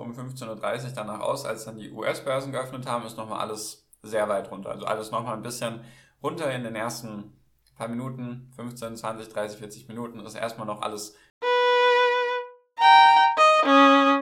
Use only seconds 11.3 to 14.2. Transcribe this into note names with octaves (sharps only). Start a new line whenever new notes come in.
B4
G5 A#5
D#5
C#4 D#6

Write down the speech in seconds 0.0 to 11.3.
um 15.30 Uhr danach aus, als dann die US-Börsen geöffnet haben, ist nochmal alles sehr weit runter. Also alles nochmal ein bisschen runter in den ersten paar Minuten, 15, 20, 30, 40 Minuten ist erstmal noch alles